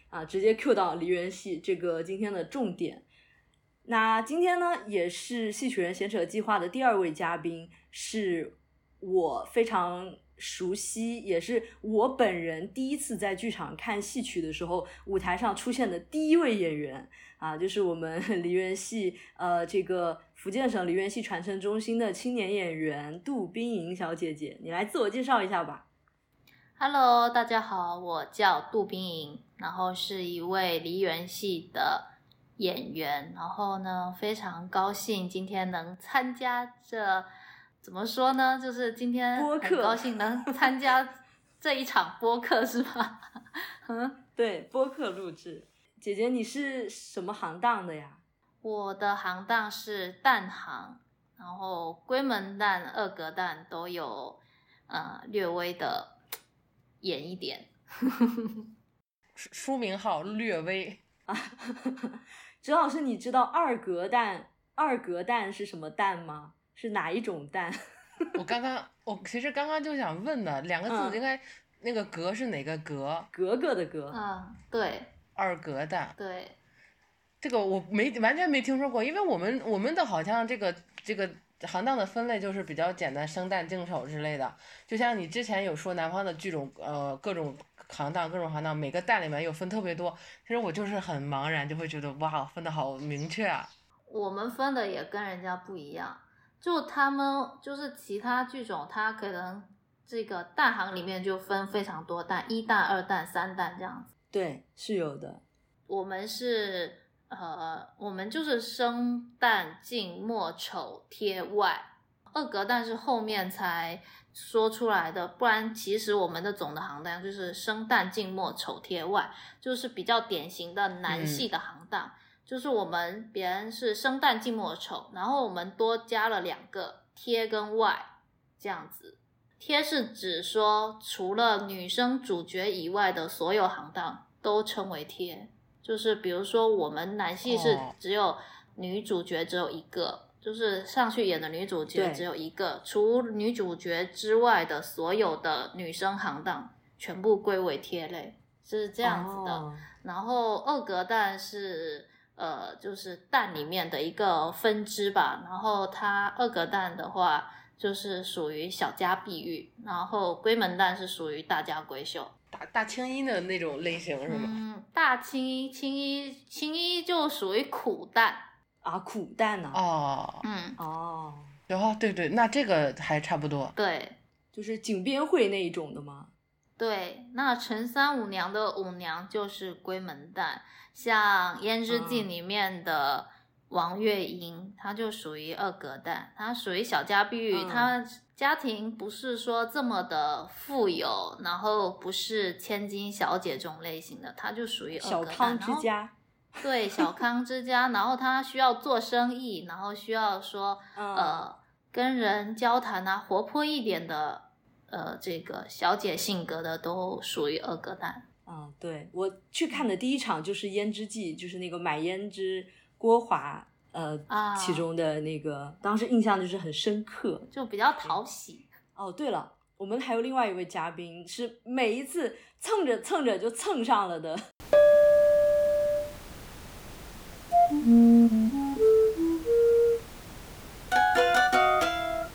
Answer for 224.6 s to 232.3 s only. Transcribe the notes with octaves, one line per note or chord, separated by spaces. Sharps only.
D5
F5
D4
A#3
A3
C#4
A4
E4
A#4
F#5 G#5
F4 B4 F5
D5 F#5
F#4 D#5 F5
E4 E5 F5